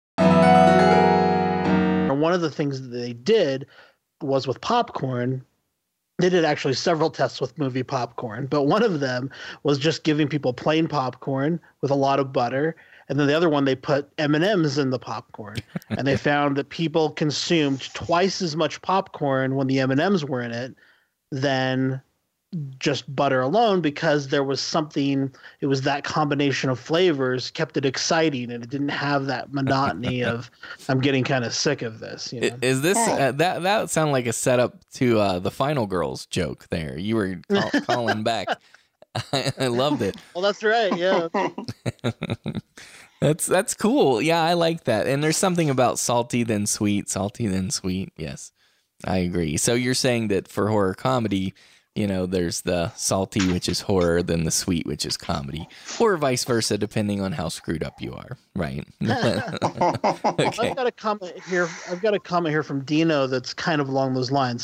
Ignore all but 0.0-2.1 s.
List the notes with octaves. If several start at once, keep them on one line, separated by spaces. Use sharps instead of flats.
F#2 E3 B3 E5
E5
F#5
E5
F#4
G#4
A#4
F#2 D#3 A#3